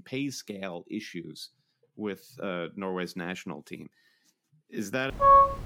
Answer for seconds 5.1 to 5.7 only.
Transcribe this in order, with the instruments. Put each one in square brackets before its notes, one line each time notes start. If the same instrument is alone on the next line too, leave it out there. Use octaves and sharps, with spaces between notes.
[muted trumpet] C#5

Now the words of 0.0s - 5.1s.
pay scale issues with uh, Norway's national team. Is that